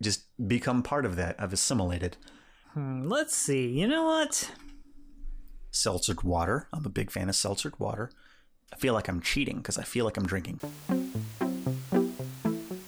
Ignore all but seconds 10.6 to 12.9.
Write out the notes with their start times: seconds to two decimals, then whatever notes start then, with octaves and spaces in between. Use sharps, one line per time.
10.63 D3
10.89 F#3 C4
11.15 A2
11.41 F#3 C4 E4
11.66 C3
11.92 F#3 B3 E4 G4
12.19 C3
12.45 E3 A3 E4
12.71 F#3